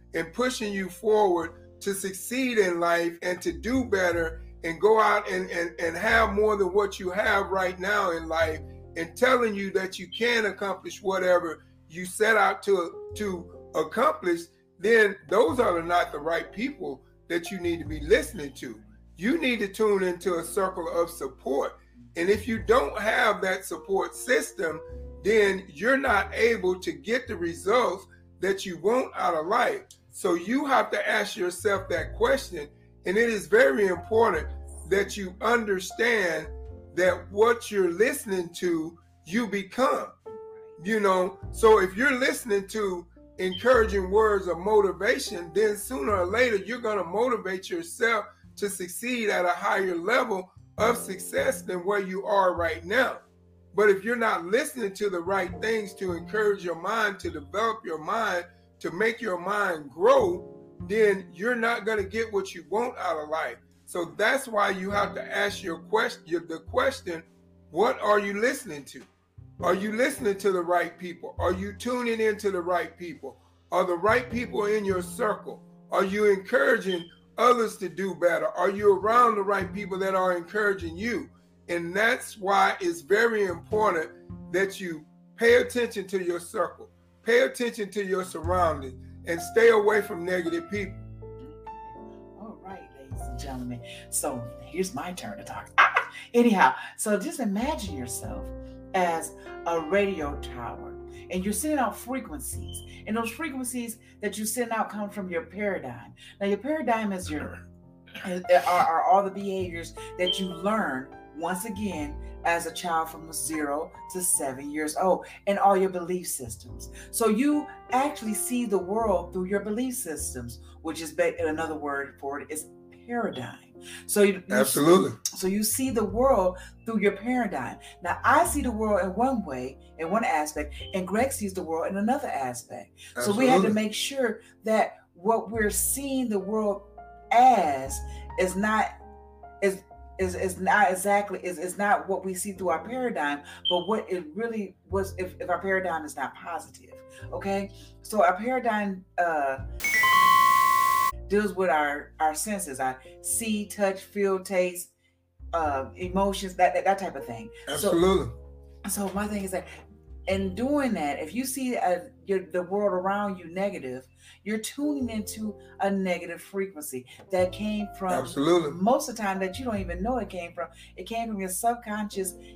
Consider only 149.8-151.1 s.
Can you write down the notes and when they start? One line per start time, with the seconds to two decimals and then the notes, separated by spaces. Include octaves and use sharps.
149.84 C#7
149.94 B6
150.03 C6
150.13 C#6
150.22 C6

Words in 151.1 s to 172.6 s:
deals with our our senses, I see, touch, feel, taste, uh emotions, that that, that type of thing. Absolutely. So, so my thing is that in doing that, if you see a, your, the world around you negative, you're tuning into a negative frequency that came from absolutely most of the time that you don't even know it came from. It came from your subconscious,